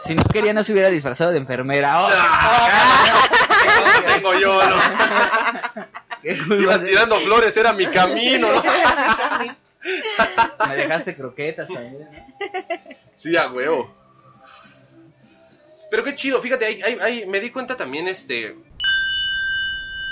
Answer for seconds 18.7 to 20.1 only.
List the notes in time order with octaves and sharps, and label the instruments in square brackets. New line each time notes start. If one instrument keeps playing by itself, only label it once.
[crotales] G6 F#7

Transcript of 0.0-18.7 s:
Si no quería, no se hubiera disfrazado de enfermera. ¡Oh! Ah, no tengo yo, ¿no? ¿Qué culpa Ibas tirando flores, era mi camino, ¿no? Me dejaste croquetas también. Sí, a huevo. Pero qué chido, fíjate, hay, hay- hay- me di cuenta también este,